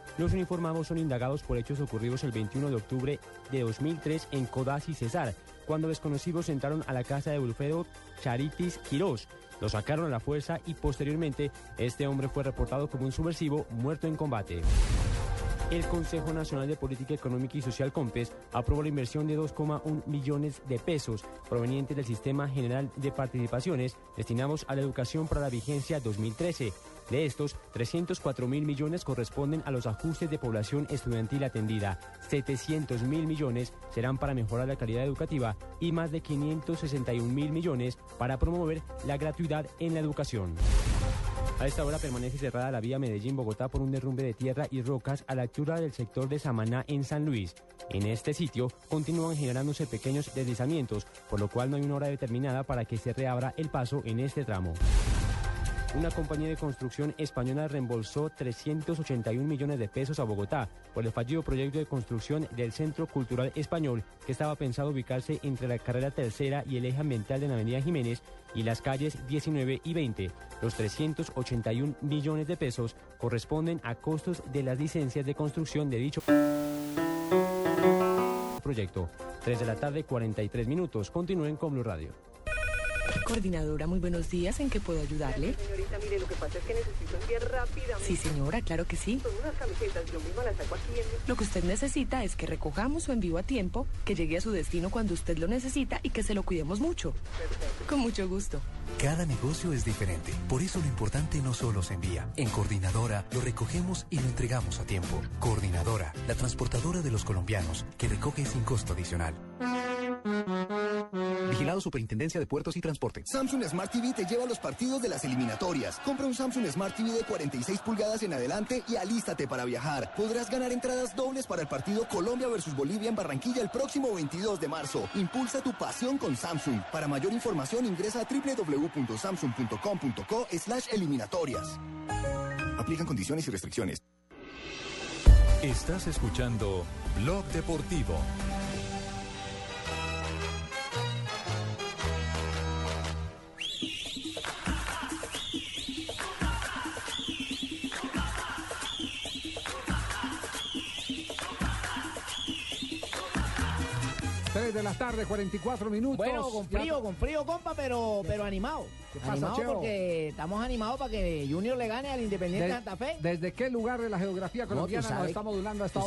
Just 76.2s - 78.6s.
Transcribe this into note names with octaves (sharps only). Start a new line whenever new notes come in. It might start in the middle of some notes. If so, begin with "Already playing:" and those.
D3
E3
F#3
E3
E3
F#3
A3
B3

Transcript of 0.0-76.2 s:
Los uniformados son indagados por hechos ocurridos el 21 de octubre de 2003 en Codazzi, Cesar, cuando desconocidos entraron a la casa de Wilfredo Charitis Quirós. Lo sacaron a la fuerza y posteriormente este hombre fue reportado como un subversivo muerto en combate. El Consejo Nacional de Política Económica y Social COMPES aprobó la inversión de 2,1 millones de pesos provenientes del Sistema General de Participaciones destinados a la educación para la vigencia 2013. De estos, 304 mil millones corresponden a los ajustes de población estudiantil atendida, 700 mil millones serán para mejorar la calidad educativa y más de 561 mil millones para promover la gratuidad en la educación. A esta hora permanece cerrada la vía Medellín-Bogotá por un derrumbe de tierra y rocas a la altura del sector de Samaná en San Luis. En este sitio continúan generándose pequeños deslizamientos, por lo cual no hay una hora determinada para que se reabra el paso en este tramo. Una compañía de construcción española reembolsó 381 millones de pesos a Bogotá por el fallido proyecto de construcción del Centro Cultural Español que estaba pensado ubicarse entre la carrera tercera y el eje ambiental de la Avenida Jiménez y las calles 19 y 20. Los 381 millones de pesos corresponden a costos de las licencias de construcción de dicho